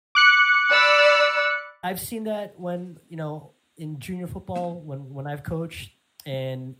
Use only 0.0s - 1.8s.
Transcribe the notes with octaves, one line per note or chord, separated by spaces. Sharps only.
D6 F#6 C#7
D5 B5 E6